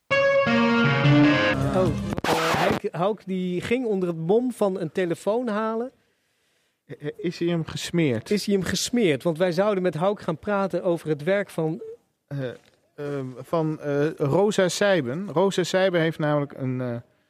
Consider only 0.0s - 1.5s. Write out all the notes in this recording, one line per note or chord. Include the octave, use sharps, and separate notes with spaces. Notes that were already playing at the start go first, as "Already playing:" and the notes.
C#5
A#3
C#3
D4
C5 D#5